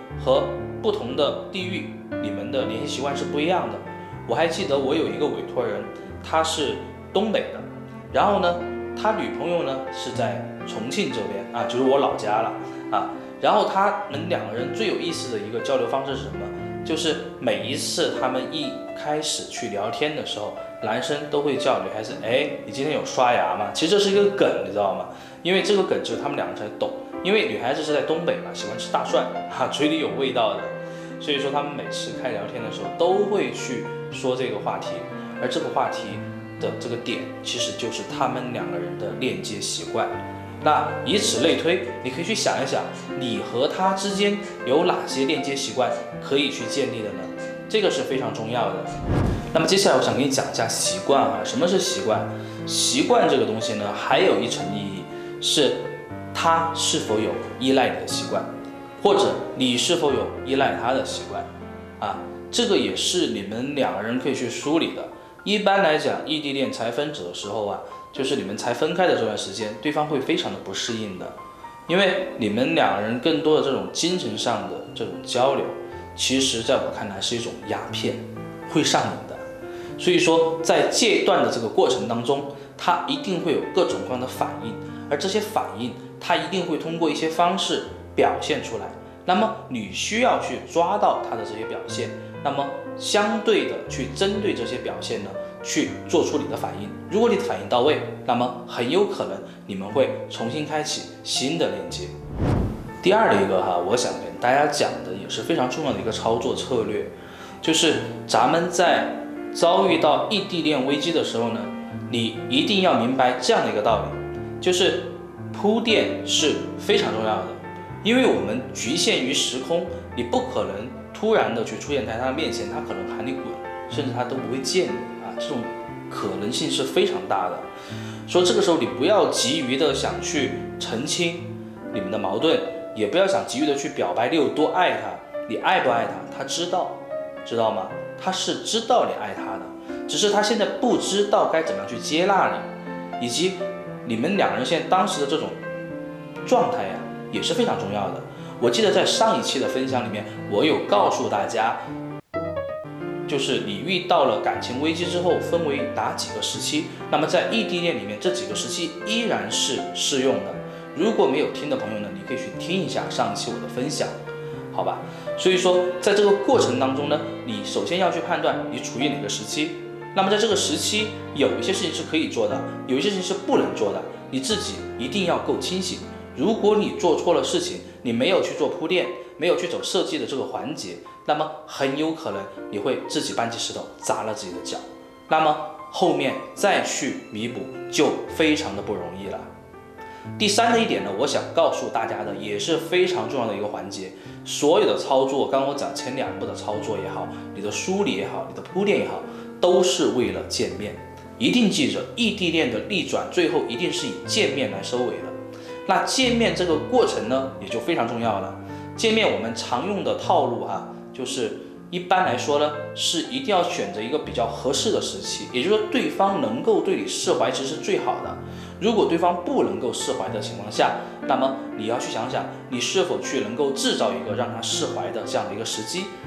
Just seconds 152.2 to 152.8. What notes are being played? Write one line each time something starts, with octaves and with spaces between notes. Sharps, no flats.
F#2 E3 E5
D#5
C#5
D#5